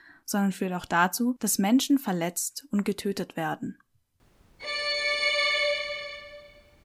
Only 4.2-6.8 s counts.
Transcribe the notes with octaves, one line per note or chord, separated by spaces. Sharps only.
D5 C#7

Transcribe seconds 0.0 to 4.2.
sondern führt auch dazu, dass Menschen verletzt und getötet werden.